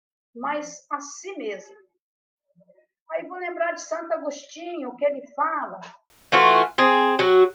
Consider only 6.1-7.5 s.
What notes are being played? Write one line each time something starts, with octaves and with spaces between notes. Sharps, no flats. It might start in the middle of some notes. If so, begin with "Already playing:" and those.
E3 A3 F4 F#4
C4 G#4
F#3 F#4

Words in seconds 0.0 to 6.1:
mas a si mesmo. Aí vou lembrar de Santo Agostinho, que ele fala